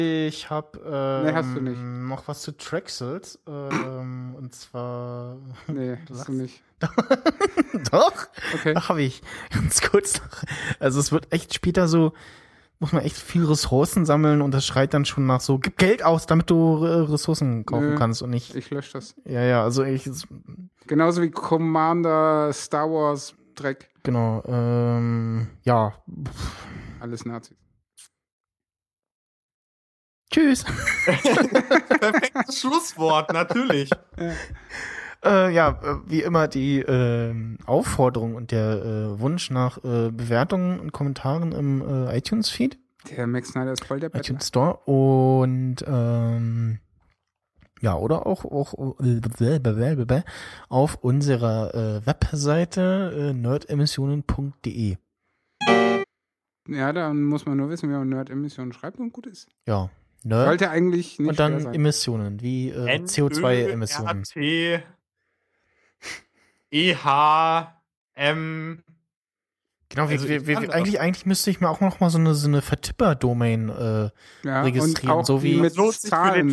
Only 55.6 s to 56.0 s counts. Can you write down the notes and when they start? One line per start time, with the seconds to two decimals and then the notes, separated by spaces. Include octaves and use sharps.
55.61 G#5
55.67 A#2 F#3 A#3 G4 G5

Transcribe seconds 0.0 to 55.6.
Ich habe ähm, Nee, hast du nicht. noch was zu Traxels. Ähm, und zwar. Nee, Du hast du lachst. nicht. Doch, Okay. habe ich. Ganz kurz noch. Also es wird echt später so, muss man echt viel Ressourcen sammeln und das schreit dann schon nach so, gib Geld aus, damit du äh, Ressourcen kaufen Nö. kannst und nicht. Ich lösche das. Ja, ja, also ich, Genauso wie Commander Star Wars Dreck. genau, ähm, ja. Alles Nazis. Tschüss. perfektes Schlusswort, natürlich. Äh, ja, äh, wie immer die ähm, Aufforderung und der äh, Wunsch nach äh, Bewertungen und Kommentaren im äh, iTunes-Feed, Der Max Snyder ist voll der Bettler. iTunes Store und ähm, ja, oder auch, auch äh, auf unserer äh, Webseite äh, nerdemissionen.de.